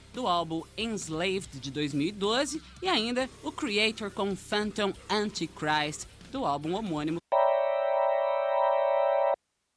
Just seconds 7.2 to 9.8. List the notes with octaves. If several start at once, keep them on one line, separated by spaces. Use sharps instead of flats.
C#5 D5 E5 G5 A#5 B5